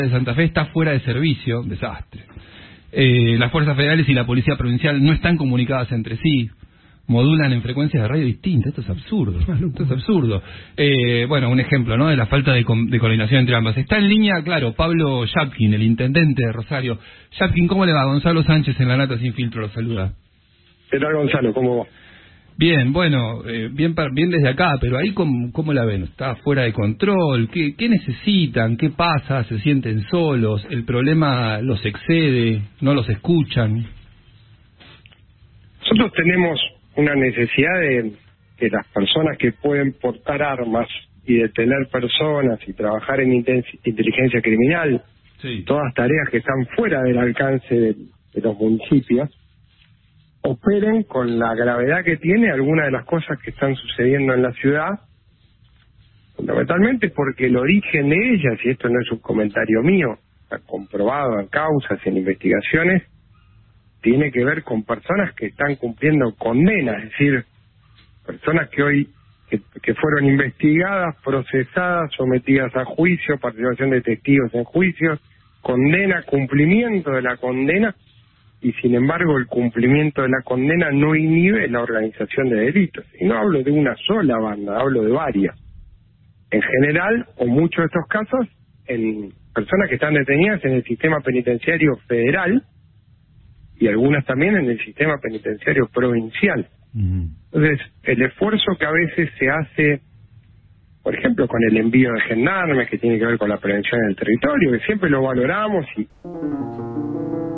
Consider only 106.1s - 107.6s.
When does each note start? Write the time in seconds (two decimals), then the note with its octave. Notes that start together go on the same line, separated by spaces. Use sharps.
106.24 F3
106.34 E3
106.42 D3
106.51 C#3
106.60 A#2
106.78 A#2
106.95 D3
107.14 E3
107.32 E3